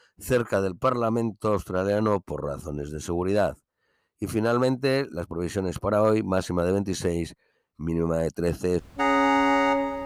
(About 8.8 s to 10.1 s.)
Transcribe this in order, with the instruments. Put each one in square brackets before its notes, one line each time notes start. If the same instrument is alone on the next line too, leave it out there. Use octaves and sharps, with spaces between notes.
[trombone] C#4 [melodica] G#4 F#5 A#5